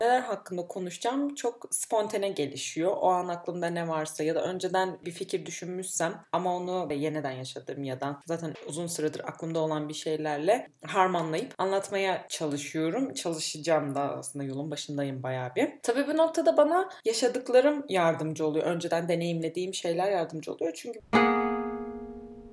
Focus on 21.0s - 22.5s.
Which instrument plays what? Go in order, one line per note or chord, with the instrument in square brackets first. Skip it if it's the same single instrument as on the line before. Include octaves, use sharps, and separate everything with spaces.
[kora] A#3 B3 G#4 F#5